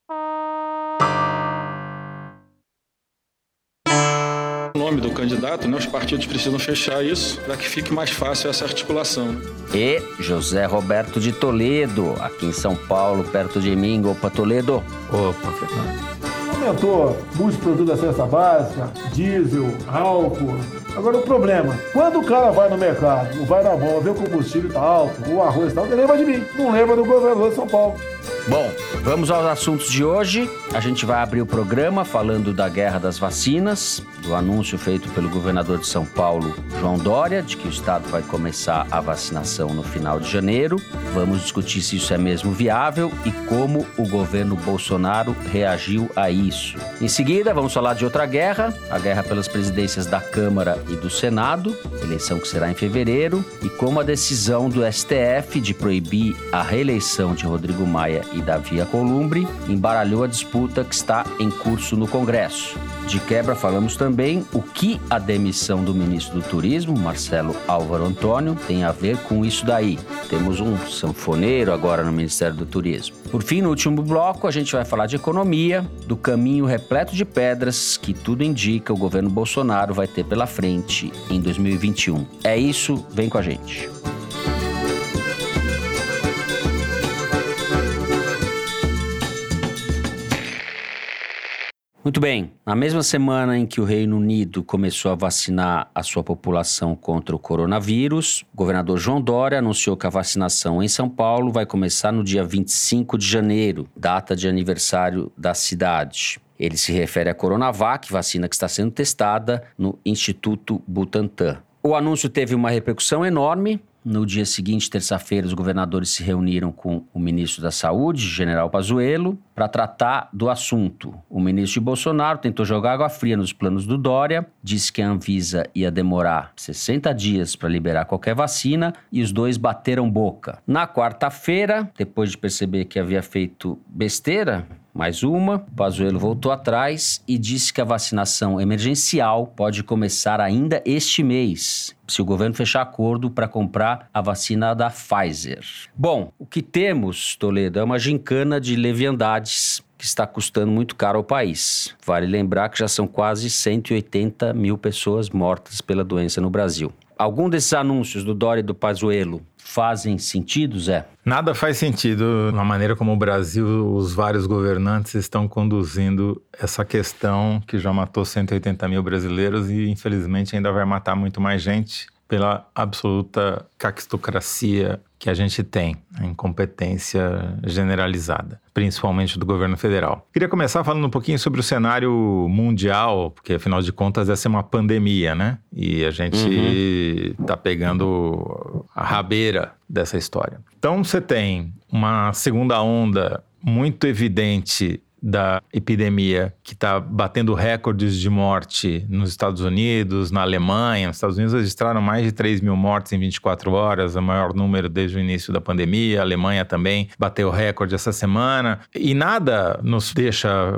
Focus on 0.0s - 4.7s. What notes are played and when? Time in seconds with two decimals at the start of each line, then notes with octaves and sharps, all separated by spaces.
0.11 D#4
1.00 G1 D6
3.86 D3 E4